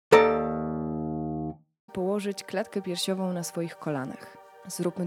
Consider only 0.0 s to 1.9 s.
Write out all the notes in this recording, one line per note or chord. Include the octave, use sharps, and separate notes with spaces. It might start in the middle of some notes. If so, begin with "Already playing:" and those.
D#2 A4 D5 A#5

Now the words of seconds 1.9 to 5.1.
położyć klatkę piersiową na swoich kolanach. Zróbmy